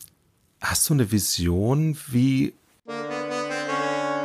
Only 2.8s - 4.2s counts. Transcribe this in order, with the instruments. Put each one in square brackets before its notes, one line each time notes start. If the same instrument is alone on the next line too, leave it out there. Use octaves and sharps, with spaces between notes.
[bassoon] D3 [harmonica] A#3
[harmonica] B3
B3
C4
[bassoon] D3 [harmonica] C#4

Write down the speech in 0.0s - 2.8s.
Hast du eine Vision, wie